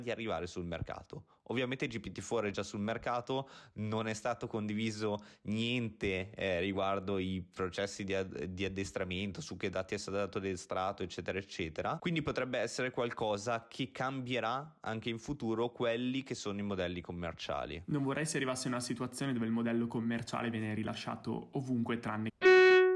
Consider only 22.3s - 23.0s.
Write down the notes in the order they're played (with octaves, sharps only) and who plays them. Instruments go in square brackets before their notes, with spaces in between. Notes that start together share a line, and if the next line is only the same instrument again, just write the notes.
[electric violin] F#4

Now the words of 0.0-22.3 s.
di arrivare sul mercato. Ovviamente GPT-4 è già sul mercato, non è stato condiviso niente eh, riguardo i processi di, ad- di addestramento, su che dati è stato addestrato, eccetera, eccetera. Quindi potrebbe essere qualcosa che cambierà anche in futuro quelli che sono i modelli commerciali. Non vorrei si arrivasse a una situazione dove il modello commerciale viene rilasciato ovunque tranne